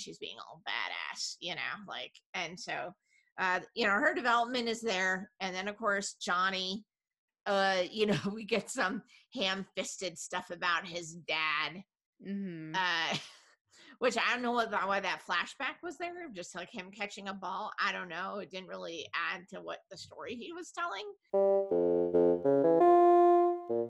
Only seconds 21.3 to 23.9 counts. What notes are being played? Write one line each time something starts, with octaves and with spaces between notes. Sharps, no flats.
G3
F2
F2
C#3
E3
F4
A#2